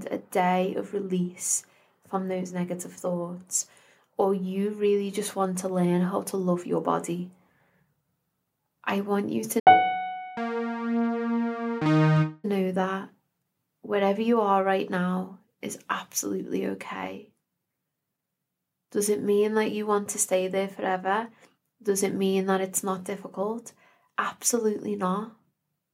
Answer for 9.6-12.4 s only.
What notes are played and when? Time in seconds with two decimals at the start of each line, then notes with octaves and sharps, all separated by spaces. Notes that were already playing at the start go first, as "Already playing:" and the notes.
9.67 F#5
10.37 A#3
11.81 D#3 D#4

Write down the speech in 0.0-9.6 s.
a day of release from those negative thoughts, or you really just want to learn how to love your body I want you to